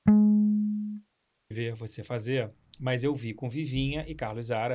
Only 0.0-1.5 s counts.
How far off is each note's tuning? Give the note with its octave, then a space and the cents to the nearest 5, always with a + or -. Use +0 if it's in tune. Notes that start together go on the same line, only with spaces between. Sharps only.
G#3 +20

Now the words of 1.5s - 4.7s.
ver você fazer, mas eu vi com Vivinha e Carlos Zara,